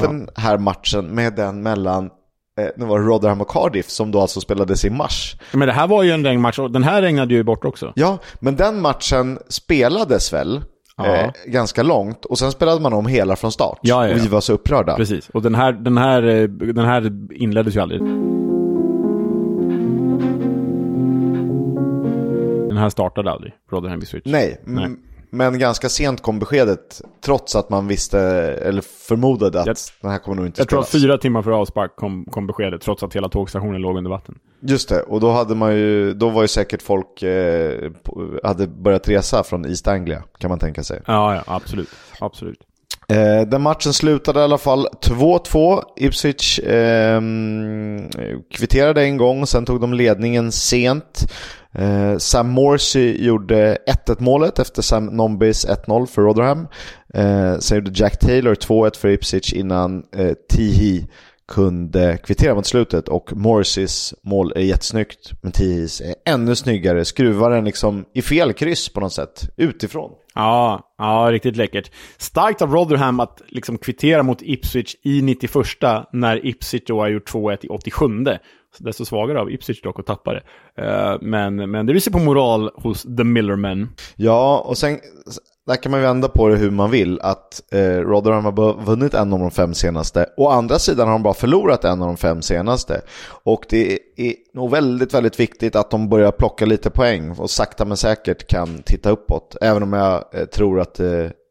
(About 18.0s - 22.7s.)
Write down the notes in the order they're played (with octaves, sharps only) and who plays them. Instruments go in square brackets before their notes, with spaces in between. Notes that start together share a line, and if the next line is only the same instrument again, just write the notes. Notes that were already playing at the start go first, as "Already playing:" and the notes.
Already playing: [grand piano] G#3 [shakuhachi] C4
[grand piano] F3
F3
[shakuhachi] C#4
[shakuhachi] C4 [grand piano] E4
[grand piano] G#3
[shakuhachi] A#3
[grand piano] F3
[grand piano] F3 [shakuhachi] C4
[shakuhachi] A#3
[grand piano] C3
[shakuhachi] C4
[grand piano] C#4
[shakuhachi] C4
[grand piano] A#3 [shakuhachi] C4
[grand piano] F3
C3
F3
C#3
C#4
[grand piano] A#3 [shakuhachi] A#4
[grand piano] F3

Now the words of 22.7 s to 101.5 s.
Den här startade aldrig. Rotherham Switch. Nej. Nej. Men ganska sent kom beskedet, trots att man visste, eller förmodade att jag, den här kommer nog inte Jag spelas. tror att fyra timmar före avspark kom, kom beskedet, trots att hela tågstationen låg under vatten. Just det, och då, hade man ju, då var ju säkert folk, eh, hade börjat resa från East Anglia, kan man tänka sig. Ja, ja absolut. absolut. Eh, den matchen slutade i alla fall 2-2. Ipswich eh, kvitterade en gång, sen tog de ledningen sent. Eh, Sam Morsey gjorde 1-1 målet efter Sam Nombis 1-0 för Rotherham. Eh, sen gjorde Jack Taylor 2-1 för Ipswich innan eh, Tihi kunde kvittera mot slutet och Morseys mål är jättesnyggt men Tihis är ännu snyggare, skruvar den liksom i fel kryss på något sätt, utifrån. Ja, ja, riktigt läckert. Starkt av Rotherham att liksom kvittera mot Ipswich i 91 när Ipswich då har gjort 2-1 i 87. Så desto svagare av Ipswich dock att tappa det. Uh, men, men det visar på moral hos The Millermen. Ja, och sen där kan man vända på det hur man vill. Att eh, Rotherham har vunnit en av de fem senaste. Å andra sidan har de bara förlorat en av de fem senaste. Och det är nog väldigt, väldigt viktigt att de börjar plocka lite poäng. Och sakta men säkert kan titta uppåt. Även om jag eh, tror att det